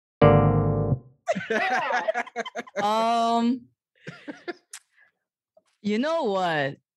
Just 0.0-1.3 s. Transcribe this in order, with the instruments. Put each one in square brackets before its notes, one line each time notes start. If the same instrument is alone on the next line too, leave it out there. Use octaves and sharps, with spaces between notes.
[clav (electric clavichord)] G#1 D3 A#3 D5